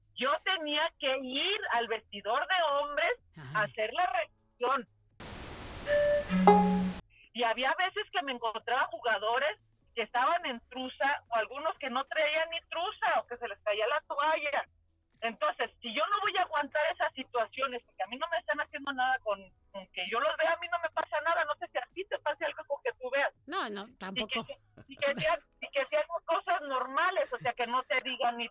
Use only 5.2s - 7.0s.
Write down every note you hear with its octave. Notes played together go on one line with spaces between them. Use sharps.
D5
F#3
G#4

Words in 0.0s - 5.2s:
Yo tenía que ir al vestidor de hombres a hacer la revisión.